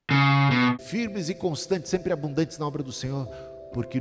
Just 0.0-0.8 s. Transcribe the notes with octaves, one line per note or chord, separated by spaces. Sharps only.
C#3
B2